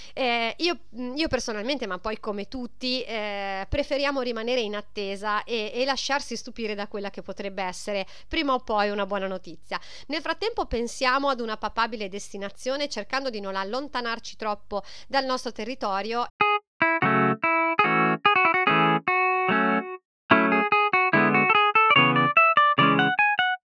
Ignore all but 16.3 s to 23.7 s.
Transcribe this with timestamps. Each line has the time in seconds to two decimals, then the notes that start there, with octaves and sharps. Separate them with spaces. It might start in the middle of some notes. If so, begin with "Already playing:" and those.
16.41 G#4
16.82 E4
17.02 C#3 F#3 A3 C#4 F#4
17.44 E4
17.79 G#4
17.84 E3 A3 C#4 F#4
18.26 G#4
18.36 F#4
18.45 E4
18.54 F#4
18.67 E3 A3 C#4 G#4
19.08 F#4
19.49 F#3 A3 C#4
20.31 F#3 A3 C#4 E4
20.52 G#4
20.72 G#4
20.93 F#4
21.13 D3 G#3 B3 E4
21.34 F#4
21.50 A4
21.55 G#4
21.75 A4
21.90 D5
21.96 C#3 E3 B3 C#5
22.16 D5
22.37 E5
22.57 D5
22.78 C#3 E3 G#3 C#4 D5
22.99 F#5
23.19 G#5
23.39 F#5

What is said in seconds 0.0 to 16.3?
Eh, io, io, personalmente, ma poi come tutti, eh, preferiamo rimanere in attesa e, e lasciarsi stupire da quella che potrebbe essere prima o poi una buona notizia. Nel frattempo pensiamo ad una papabile destinazione cercando di non allontanarci troppo dal nostro territorio